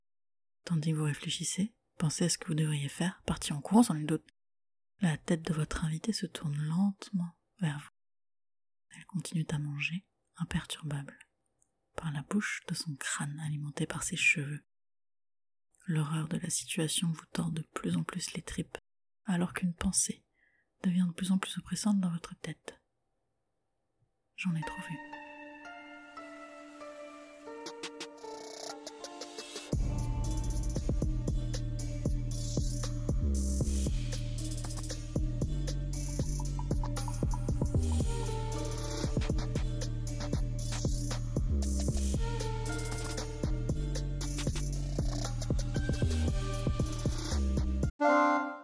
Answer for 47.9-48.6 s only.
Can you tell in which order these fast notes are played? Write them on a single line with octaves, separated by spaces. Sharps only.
D4 F5 C4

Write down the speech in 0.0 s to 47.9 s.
Tandis que vous réfléchissez, pensez à ce que vous devriez faire, partir en courant sans nul doute. La tête de votre invité se tourne lentement vers vous. Elle continue à manger, imperturbable, par la bouche de son crâne alimenté par ses cheveux. L'horreur de la situation vous tord de plus en plus les tripes, alors qu'une pensée devient de plus en plus oppressante dans votre tête. J'en ai trop